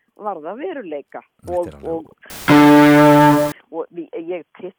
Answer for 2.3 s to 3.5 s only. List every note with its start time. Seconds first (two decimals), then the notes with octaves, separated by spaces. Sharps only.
2.50 D3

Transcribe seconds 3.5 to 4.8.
og við, ég